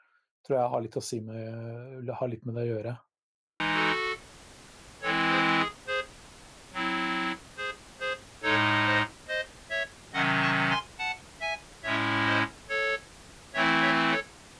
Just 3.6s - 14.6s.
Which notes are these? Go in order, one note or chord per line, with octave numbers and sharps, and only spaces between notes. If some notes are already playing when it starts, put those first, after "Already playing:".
Already playing: E3 G#3 D#4
F#4 A4
E3 G#3 C4 E4 A4 C#5
G#4 C5
G#4
G#4 C5
F#3 C4 E4
G#4 C5
G#4 C5
A2 G#3 D#4 A4 C#5
C5 D#5
C5 D#5
C#5 E5
C3 D#3 F#3 C#4 D#5 F#5
A5 C#6
G#5 C6
F#5 A5
E5 G#5
A2 G#3 C#4 E4 C#5 E5
C5 D#5
A4 C#5
E3 A3 C4 E4 C#5 E5
C#5 E5
A4 C#5